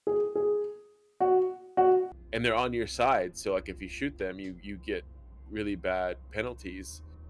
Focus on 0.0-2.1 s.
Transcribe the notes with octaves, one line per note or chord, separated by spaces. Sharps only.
G#4
G#4
F#4
F#4